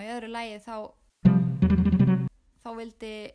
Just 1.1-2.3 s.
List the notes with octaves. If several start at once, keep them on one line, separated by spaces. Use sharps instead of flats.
C3 F3 G3
E2 F#3
G3
F#3
G3
F#3
C3 G3
F#3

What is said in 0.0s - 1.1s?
Og í öðru lagi þá,